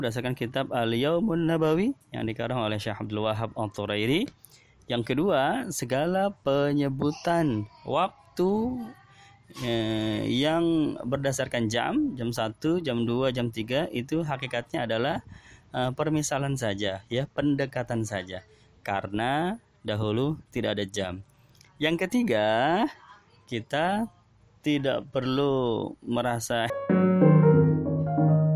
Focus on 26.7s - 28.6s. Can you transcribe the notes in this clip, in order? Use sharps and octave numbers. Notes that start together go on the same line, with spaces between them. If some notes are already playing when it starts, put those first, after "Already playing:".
Already playing: C#5
F#3
D#3 C5
A#4
F2
D#3 C#5
F5
D#3 C#5
D#5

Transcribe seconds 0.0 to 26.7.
berdasarkan kitab Al-Yaumun Nabawi yang dikarang oleh Syekh Abdul Wahab Al-Turairi. Yang kedua, segala penyebutan waktu eh, yang berdasarkan jam, jam 1, jam 2, jam 3 itu hakikatnya adalah eh, permisalan saja, ya, pendekatan saja. Karena dahulu tidak ada jam. Yang ketiga, kita tidak perlu merasa